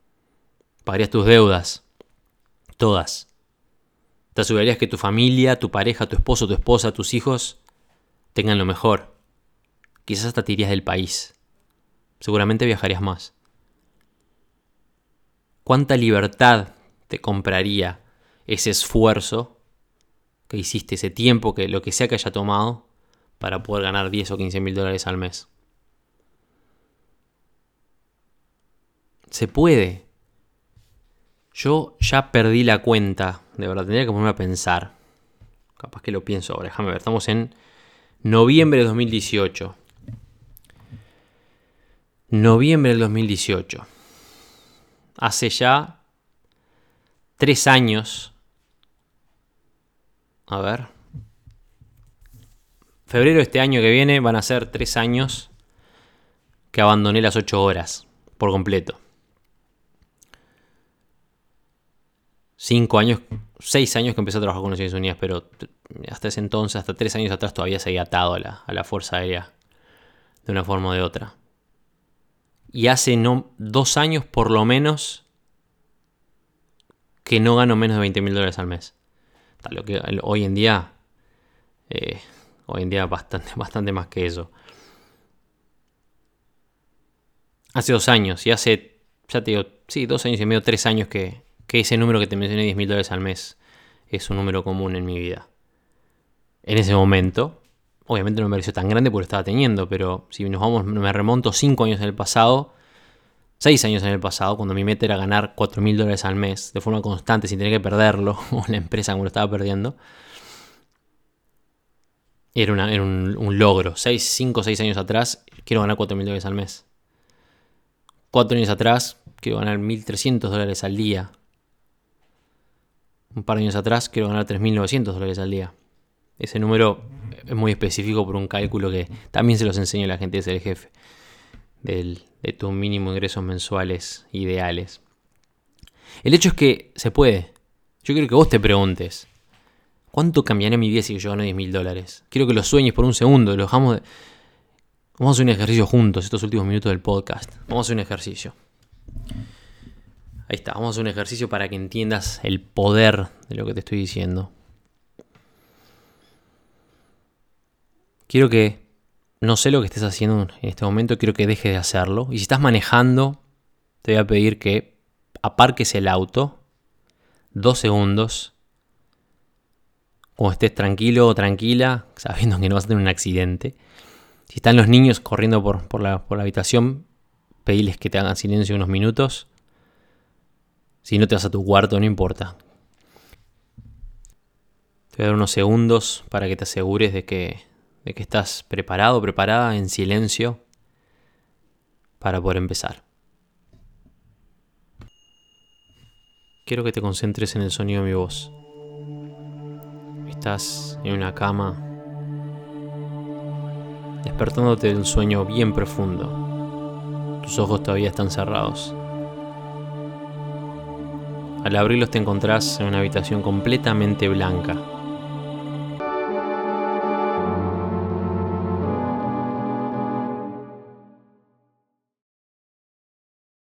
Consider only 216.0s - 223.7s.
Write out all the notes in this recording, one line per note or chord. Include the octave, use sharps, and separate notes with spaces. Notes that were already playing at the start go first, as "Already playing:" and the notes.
Already playing: D4 F#4 A4 D5
G#3 D4 F#4 A4 D5
G#3 D4 F#4 A4 D5
G#3 D4 F#4 A4 D5
F#2 F3 A3
F#2 F3 A3
F#2 F3 A3
F#2 F3 A3
B2 G#3 D4
B2 G#3 D4
B2 G#3 D4
B2 G#3 D4